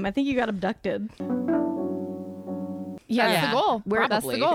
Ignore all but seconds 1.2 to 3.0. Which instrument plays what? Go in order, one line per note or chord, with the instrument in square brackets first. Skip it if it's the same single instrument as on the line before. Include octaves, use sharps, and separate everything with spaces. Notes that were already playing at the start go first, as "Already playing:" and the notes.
Already playing: [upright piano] G2 F#3 C#4 F#4 C#5
[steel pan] B3
E4
D4
[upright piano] G2 F#3 C#4 F#4 C#5
G2 F#3 C#4 F#4 C#5